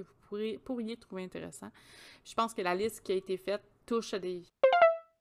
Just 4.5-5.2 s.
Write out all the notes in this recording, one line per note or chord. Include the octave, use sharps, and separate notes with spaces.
C5
F5
E5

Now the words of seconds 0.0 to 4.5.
vous pourriez trouver intéressants. Je pense que la liste qui a été faite touche à des. Il